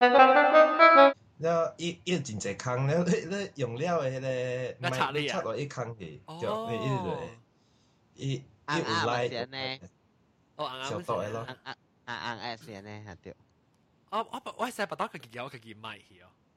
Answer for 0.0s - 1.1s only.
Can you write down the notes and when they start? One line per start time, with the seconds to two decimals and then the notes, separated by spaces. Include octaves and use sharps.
0.02 B3
0.14 C#4
0.19 C4
0.35 D4
0.53 D#4
0.79 E4
0.97 C#4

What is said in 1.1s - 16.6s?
了，一一真濟空，了你你用料迄咧，賣插落一坑去，就一伊個，一一有來。哦，硬硬寫咯，硬硬 S 嘅咧係對。我我我成日不打佢嘅，我佢唔係去哦。